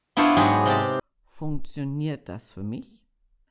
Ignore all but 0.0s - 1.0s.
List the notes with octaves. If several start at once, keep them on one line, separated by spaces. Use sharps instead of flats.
B3 D4 E4 F4 C5 C#5
G#2 F#3 G4 G#4 D#5
C3 G4 A5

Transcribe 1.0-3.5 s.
Funktioniert das für mich?